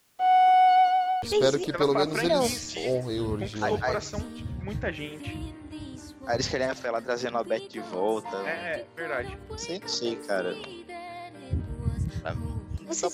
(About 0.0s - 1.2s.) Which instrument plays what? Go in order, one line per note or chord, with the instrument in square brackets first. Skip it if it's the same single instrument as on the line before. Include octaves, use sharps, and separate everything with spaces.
[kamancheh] F#5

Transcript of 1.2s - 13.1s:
espero que ela pelo pra menos eles honrem o original. O coração de muita gente. Aí eles querem ela trazendo a Beth de volta. É, verdade. Sei, não sei, cara. Vocês